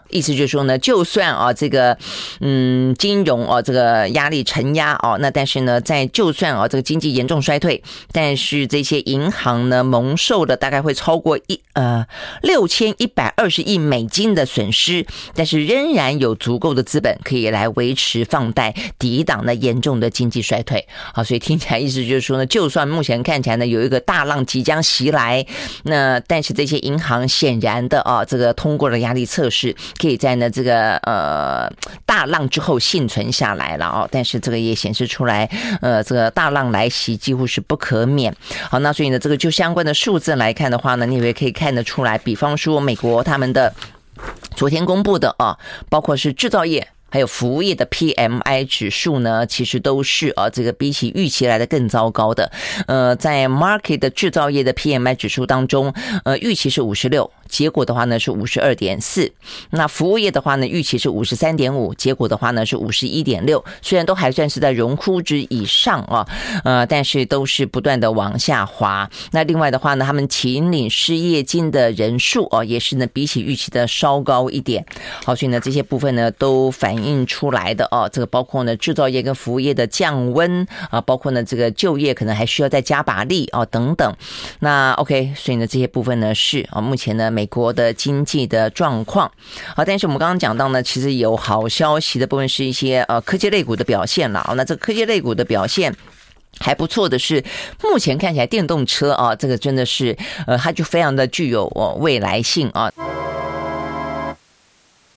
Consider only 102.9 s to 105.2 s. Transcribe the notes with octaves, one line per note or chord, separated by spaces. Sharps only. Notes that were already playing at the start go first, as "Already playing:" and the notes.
D#2 C#3 E4 C6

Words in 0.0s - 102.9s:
意思就是说呢，就算啊这个嗯金融啊这个压力承压啊，那但是呢，在就算啊这个经济严重衰退，但是这些银行呢蒙受的大概会超过一呃六千一百二十亿美金的损失，但是仍然有足够的资本可以来维持放贷，抵挡那严重的经济衰退。好，所以听起来意思就是。说呢，就算目前看起来呢有一个大浪即将袭来，那但是这些银行显然的啊，这个通过了压力测试，可以在呢这个呃大浪之后幸存下来了哦。但是这个也显示出来，呃，这个大浪来袭几乎是不可免。好，那所以呢，这个就相关的数字来看的话呢，你也可以看得出来，比方说美国他们的昨天公布的啊，包括是制造业。还有服务业的 PMI 指数呢，其实都是啊，这个比起预期来的更糟糕的。呃，在 Market 的制造业的 PMI 指数当中，呃，预期是五十六。结果的话呢是五十二点四，那服务业的话呢预期是五十三点五，结果的话呢是五十一点六，虽然都还算是在荣枯值以上啊，呃，但是都是不断的往下滑。那另外的话呢，他们请领失业金的人数哦，也是呢比起预期的稍高一点。好，所以呢这些部分呢都反映印出来的哦，这个包括呢制造业跟服务业的降温啊，包括呢这个就业可能还需要再加把力啊等等。那 OK，所以呢这些部分呢是啊目前呢美。国的经济的状况，啊，但是我们刚刚讲到呢，其实有好消息的部分是一些呃科技类股的表现了啊，那这科技类股的表现。还不错的是，目前看起来电动车啊，这个真的是呃，它就非常的具有哦未来性啊。